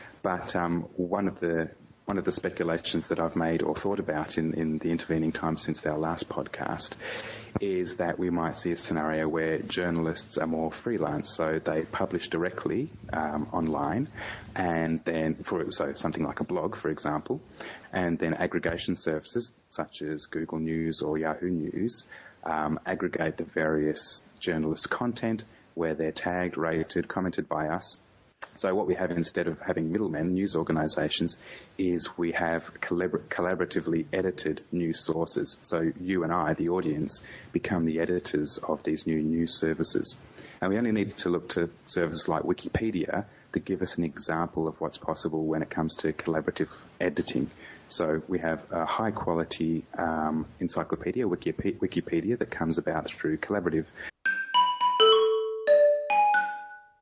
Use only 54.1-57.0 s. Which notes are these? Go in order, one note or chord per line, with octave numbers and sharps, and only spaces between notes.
G6
B5
B5
A4
C#6
D5
G#5
F#6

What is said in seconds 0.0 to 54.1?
but um, one of the one of the speculations that I've made or thought about in, in the intervening time since our last podcast is that we might see a scenario where journalists are more freelance, so they publish directly um, online, and then for so something like a blog, for example, and then aggregation services such as Google News or Yahoo News um, aggregate the various journalist content where they're tagged, rated, commented by us. So what we have instead of having middlemen, news organisations, is we have collabor- collaboratively edited news sources. So you and I, the audience, become the editors of these new news services. And we only need to look to services like Wikipedia to give us an example of what's possible when it comes to collaborative editing. So we have a high quality um, encyclopedia, Wikipedia, that comes about through collaborative